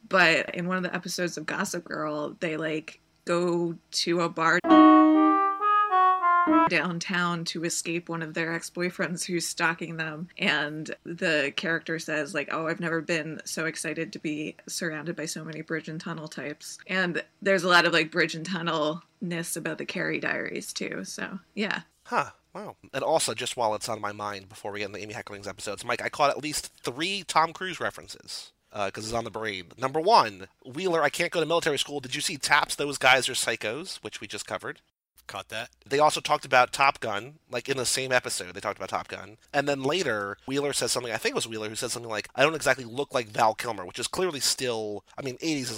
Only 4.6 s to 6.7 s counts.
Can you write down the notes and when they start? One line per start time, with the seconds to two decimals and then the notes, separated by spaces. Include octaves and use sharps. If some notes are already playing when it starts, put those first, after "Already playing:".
4.64 E4
4.69 D#4 F#4
5.15 G4
5.61 G#4
5.91 F#4
6.22 F4
6.47 D#4
6.52 E4